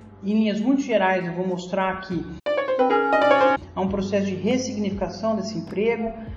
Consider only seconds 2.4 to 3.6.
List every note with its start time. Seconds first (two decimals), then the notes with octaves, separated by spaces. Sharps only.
2.46 D5
2.57 C#5
2.68 C5
2.79 C4 B4
2.90 C#4 G#4 A#4
3.13 D#5
3.22 D5
3.31 C#5
3.41 C5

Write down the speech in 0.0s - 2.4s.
em linhas muito gerais, eu vou mostrar que